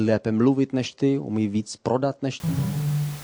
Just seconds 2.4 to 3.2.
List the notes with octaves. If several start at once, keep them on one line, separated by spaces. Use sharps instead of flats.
E3
C#4
C#3
G3
D3